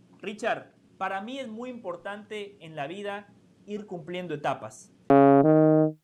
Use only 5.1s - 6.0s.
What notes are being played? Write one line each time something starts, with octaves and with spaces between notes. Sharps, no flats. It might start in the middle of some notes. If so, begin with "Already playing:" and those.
Already playing: C#3
D#3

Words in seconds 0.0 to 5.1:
Richard, para mí es muy importante en la vida ir cumpliendo etapas.